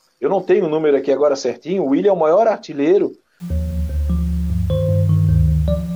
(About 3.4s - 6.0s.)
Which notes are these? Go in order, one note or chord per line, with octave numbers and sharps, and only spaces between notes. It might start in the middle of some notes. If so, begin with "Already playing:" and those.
Already playing: F3
D#2
D2
D2
F3
D2
G2
D#3 C5
G2
D#3
D2
D2
F3 D5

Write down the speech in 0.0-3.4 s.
eu não tenho o número aqui agora certinho, o William é o maior artilheiro